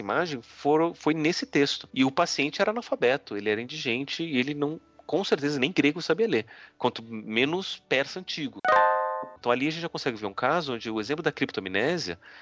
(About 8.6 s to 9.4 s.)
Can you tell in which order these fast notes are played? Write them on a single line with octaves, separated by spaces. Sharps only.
F#5 D#5 C5 A5